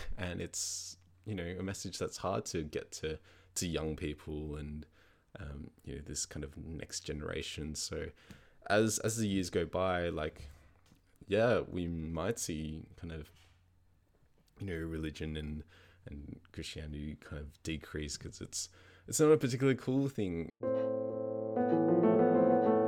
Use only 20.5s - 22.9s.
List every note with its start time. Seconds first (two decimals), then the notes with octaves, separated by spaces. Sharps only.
20.63 A2 C4
21.10 C4
21.56 B3
21.72 E3
21.88 F3
22.03 A2 A3
22.15 A3
22.19 B3
22.35 C4
22.50 B3
22.66 A3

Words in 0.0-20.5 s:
and it's you know a message that's hard to get to to young people and um, you know this kind of next generation. So as as the years go by, like yeah, we might see kind of you know religion and and Christianity kind of decrease because it's it's not a particularly cool thing.